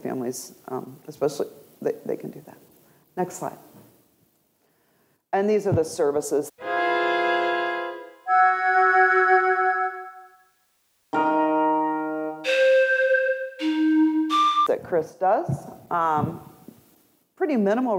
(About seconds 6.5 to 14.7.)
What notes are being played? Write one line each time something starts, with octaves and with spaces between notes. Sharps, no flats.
E4 F4 G#4 B4 C5 F5
F#4 F#5 E6 G#6
D#3 A#4 D#5
C5
D#4
D6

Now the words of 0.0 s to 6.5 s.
families, um, especially, they, they can do that. Next slide. And these are the services